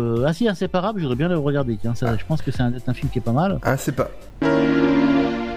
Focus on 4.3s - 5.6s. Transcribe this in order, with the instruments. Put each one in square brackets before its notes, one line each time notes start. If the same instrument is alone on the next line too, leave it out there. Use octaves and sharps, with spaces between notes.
[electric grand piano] D#3 E4 A#4 [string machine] A#3 D4 F4 [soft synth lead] C#4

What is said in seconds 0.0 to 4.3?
euh, Ah si, Inséparable, j'aurais bien le regarder. Tiens, ça, je pense que c'est un, un film qui est pas mal. Ah, pas.